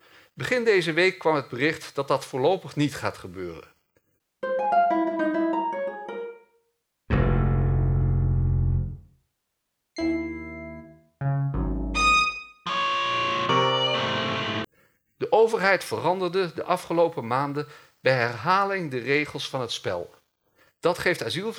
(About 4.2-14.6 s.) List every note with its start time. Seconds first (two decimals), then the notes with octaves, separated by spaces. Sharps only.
4.43 C5
4.59 G#5
4.72 F5
4.90 E4
5.07 E4
5.19 D#4
5.34 E4
5.53 A#5
5.72 C#5
5.87 G#4
6.08 A#4
7.10 F1 D2 G#2
9.96 D#2 E4 C7
11.21 C#3
11.54 G#1 F#2
11.95 D#6
12.67 F3 C#5
13.49 C3 A#4 D5 C#6
13.94 G#2 A3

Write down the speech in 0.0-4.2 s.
Begin deze week kwam het bericht dat dat voorlopig niet gaat gebeuren.